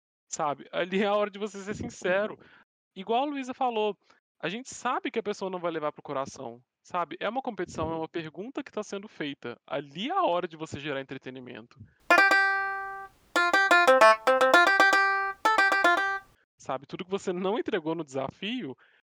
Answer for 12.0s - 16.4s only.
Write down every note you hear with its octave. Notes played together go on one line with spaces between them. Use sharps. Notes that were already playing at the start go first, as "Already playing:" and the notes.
F4
G4
G4
F4
G4
F4
C4
A3
C4
C4
F4
G4
G4
G4
A4
G4
G4
F4
G4